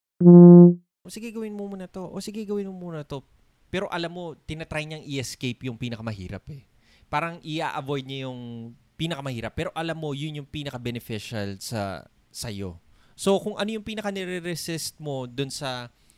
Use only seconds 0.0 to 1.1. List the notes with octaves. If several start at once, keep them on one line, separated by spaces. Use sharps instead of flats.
F3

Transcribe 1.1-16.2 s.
O sige, gawin mo muna to. O sige, gawin mo muna to. Pero alam mo, tinatry niyang i-escape yung pinakamahirap eh. Parang i-avoid niya yung pinakamahirap. Pero alam mo, yun yung pinaka-beneficial sa sa'yo. So, kung ano yung pinaka-nire-resist mo dun sa